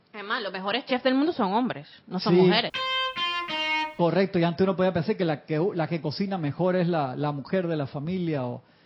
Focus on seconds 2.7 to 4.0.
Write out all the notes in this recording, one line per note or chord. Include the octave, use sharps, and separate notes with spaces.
C5
F4
D#4